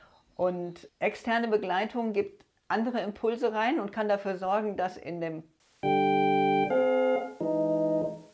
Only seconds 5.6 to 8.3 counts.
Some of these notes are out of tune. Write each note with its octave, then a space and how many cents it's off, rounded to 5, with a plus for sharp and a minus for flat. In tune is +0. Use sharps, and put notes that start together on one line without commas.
D3 +0 G3 +0 G5 +0
C4 -25 G#4 +40 F5 +25
E3 +5 G#3 +25 D#4 +0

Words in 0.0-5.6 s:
Und externe Begleitung gibt andere Impulse rein und kann dafür sorgen, dass in, dem,